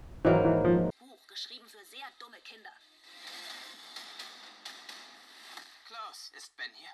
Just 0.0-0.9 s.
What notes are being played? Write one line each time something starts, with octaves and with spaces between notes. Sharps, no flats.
G#2 D#3 E3 F#3 A#3
E3
F3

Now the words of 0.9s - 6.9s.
Buch, geschrieben für sehr dumme Kinder. Klaus, ist Ben hier?